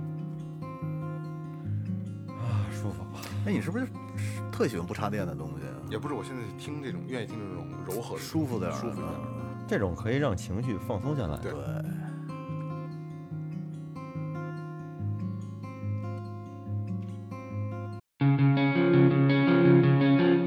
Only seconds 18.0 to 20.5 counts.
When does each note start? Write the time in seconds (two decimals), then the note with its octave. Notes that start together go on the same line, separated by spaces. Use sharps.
18.21 C#3
18.39 C#3
18.57 C#4
18.75 F3
18.93 C#3
19.11 C#3
19.30 C#4
19.47 F3
19.65 C#3
19.83 C#3
20.01 C#4
20.19 F3